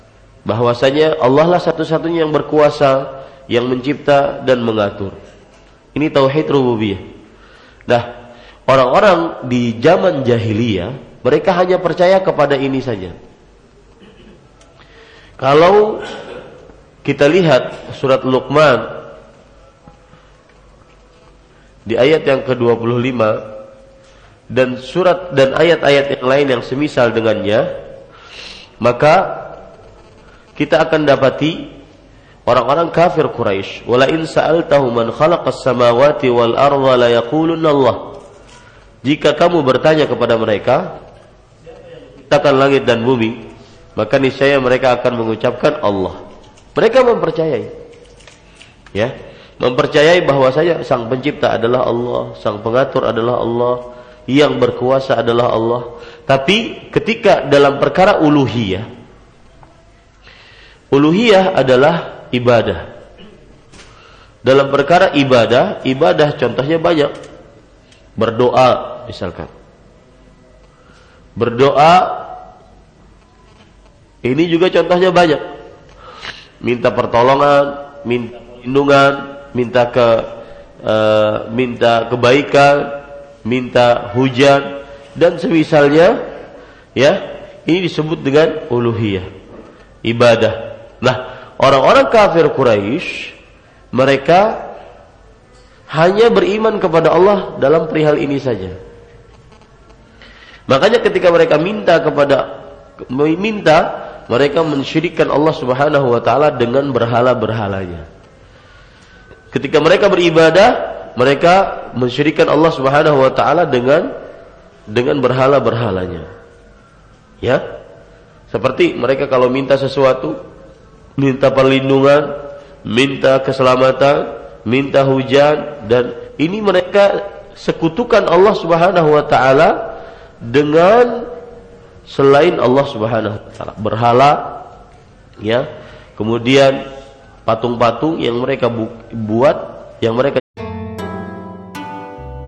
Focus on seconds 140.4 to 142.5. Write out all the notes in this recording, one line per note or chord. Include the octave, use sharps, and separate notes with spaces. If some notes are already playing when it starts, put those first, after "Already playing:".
F#2 A2 A3 A#3 A4
G#2 F#3 E4 G4
B3 D4 B5
C2